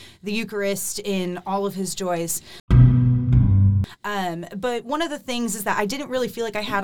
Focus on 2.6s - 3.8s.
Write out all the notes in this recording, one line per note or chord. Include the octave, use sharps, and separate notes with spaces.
B2
G2